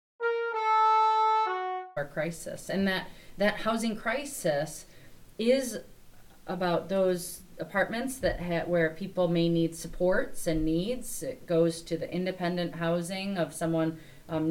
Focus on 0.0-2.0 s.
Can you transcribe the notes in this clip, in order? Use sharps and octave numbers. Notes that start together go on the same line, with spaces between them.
A#4
A4
F#4